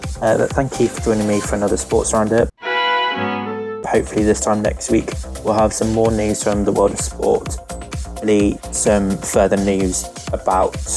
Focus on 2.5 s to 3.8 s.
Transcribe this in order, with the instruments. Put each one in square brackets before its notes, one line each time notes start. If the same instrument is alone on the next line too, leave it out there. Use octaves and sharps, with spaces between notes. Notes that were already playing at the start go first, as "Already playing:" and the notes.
[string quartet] E4 F#4 B4 F5 G#5
G#2 F#3 B3 C#4
A4